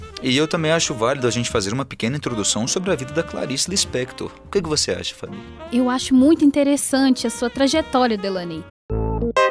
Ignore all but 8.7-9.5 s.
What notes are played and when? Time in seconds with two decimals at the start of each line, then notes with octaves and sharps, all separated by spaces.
8.90 A1 A4
9.22 A#3
9.37 G4 C5 D#5 B5